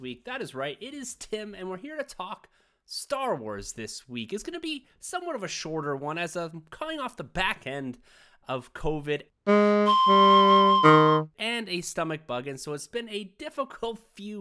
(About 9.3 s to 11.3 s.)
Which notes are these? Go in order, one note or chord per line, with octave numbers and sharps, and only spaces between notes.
G#3
C6
G3
D#3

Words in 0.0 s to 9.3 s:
week. That is right, it is Tim, and we're here to talk Star Wars this week. It's going to be somewhat of a shorter one as I'm coming off the back end of COVID